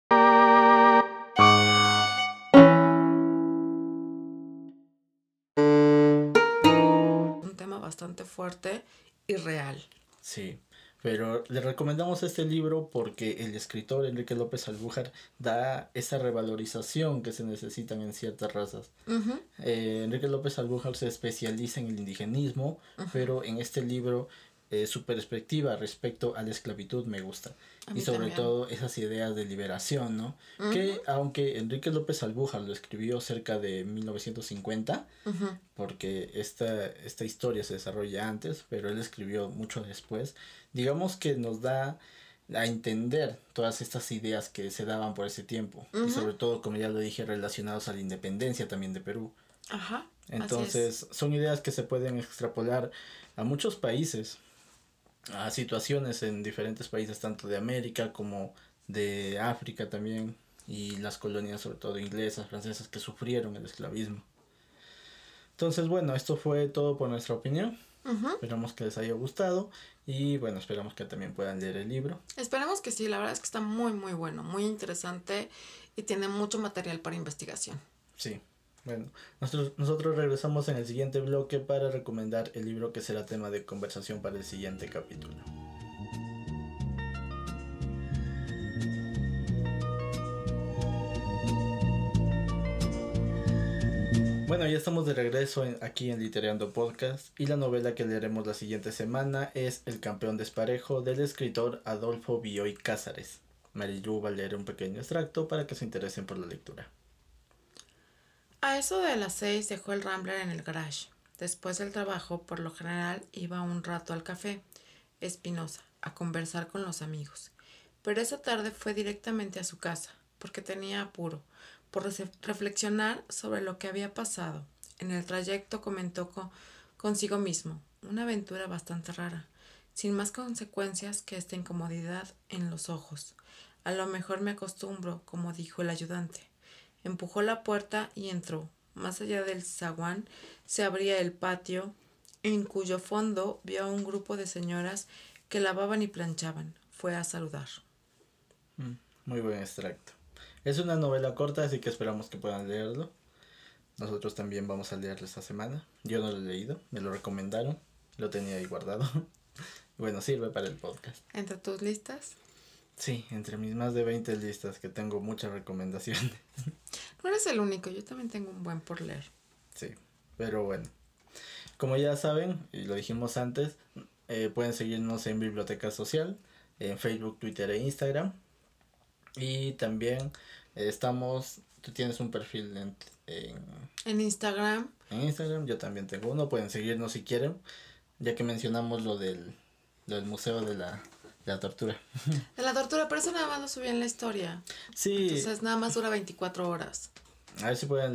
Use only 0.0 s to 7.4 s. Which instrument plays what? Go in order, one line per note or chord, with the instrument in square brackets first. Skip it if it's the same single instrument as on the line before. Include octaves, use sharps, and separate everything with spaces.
[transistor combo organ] A#3 G4 A#4 D5
[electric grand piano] G#2 C#6 D6 [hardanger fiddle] F#5
[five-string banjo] E3 C#4
[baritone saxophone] D3
[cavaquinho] A#4
[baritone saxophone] E3 [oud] D#4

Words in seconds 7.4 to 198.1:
un tema bastante fuerte y real. Sí, pero le recomendamos este libro porque el escritor Enrique López Albújar da esa revalorización que se necesitan en ciertas razas. Eh, Enrique López Albújar se especializa en el indigenismo, pero en este libro eh, su perspectiva respecto a la esclavitud me gusta. Y sobre todo esas ideas de liberación, ¿no? Que aunque Enrique López Albújar lo escribió cerca de 1950, porque esta, esta historia se desarrolla antes, pero él escribió mucho después, digamos que nos da a entender todas estas ideas que se daban por ese tiempo. Y sobre todo, como ya lo dije, relacionados a la independencia también de Perú. Ajá. Entonces, son ideas que se pueden extrapolar a muchos países a situaciones en diferentes países, tanto de América como de África también, y las colonias sobre todo inglesas, francesas, que sufrieron el esclavismo. Entonces, bueno, esto fue todo por nuestra opinión. Esperamos que les haya gustado y bueno, esperamos que también puedan leer el libro. Esperemos que sí, la verdad es que está muy muy bueno, muy interesante y tiene mucho material para investigación. Sí. Bueno, nosotros, nosotros regresamos en el siguiente bloque para recomendar el libro que será tema de conversación para el siguiente capítulo. Bueno, ya estamos de regreso aquí en Literando Podcast y la novela que leeremos la siguiente semana es El campeón desparejo del escritor Adolfo Bioy Cázares. Marilu va a leer un pequeño extracto para que se interesen por la lectura. A eso de las seis dejó el Rambler en el garage. Después del trabajo, por lo general, iba un rato al café Espinosa a conversar con los amigos. Pero esa tarde fue directamente a su casa, porque tenía apuro, por reflexionar sobre lo que había pasado. En el trayecto comentó consigo mismo, una aventura bastante rara, sin más consecuencias que esta incomodidad en los ojos. A lo mejor me acostumbro, como dijo el ayudante. Empujó la puerta y entró. Más allá del zaguán se abría el patio, en cuyo fondo vio a un grupo de señoras que lavaban y planchaban. Fue a saludar. Mm, muy buen extracto. Es una novela corta, así que esperamos que puedan leerlo. Nosotros también vamos a leerlo esta semana. Yo no lo he leído, me lo recomendaron, lo tenía ahí guardado. bueno, sirve para el podcast. ¿Entre tus listas? Sí, entre mis más de 20 listas que tengo muchas recomendaciones. No eres el único, yo también tengo un buen por leer. Sí, pero bueno. Como ya saben, y lo dijimos antes, eh, pueden seguirnos en Biblioteca Social, en Facebook, Twitter e Instagram. Y también eh, estamos, tú tienes un perfil en, en, Instagram. En Instagram, yo también tengo uno, pueden seguirnos si quieren, ya que mencionamos lo del, del Museo de la, de la Tortura. De la Tortura, pero eso nada más lo subí en la historia. Sí. Entonces nada más dura 24 horas. A ver si pueden